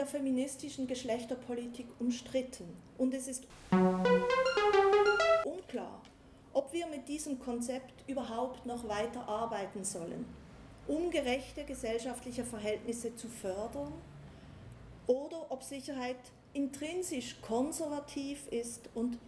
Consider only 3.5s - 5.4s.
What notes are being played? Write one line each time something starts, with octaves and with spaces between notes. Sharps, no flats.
F#3
B4
C5
F6
G#4
G4
G#4
F6
E5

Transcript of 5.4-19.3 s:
unklar, ob wir mit diesem Konzept überhaupt noch weiter arbeiten sollen, um gerechte gesellschaftliche Verhältnisse zu fördern oder ob Sicherheit intrinsisch konservativ ist und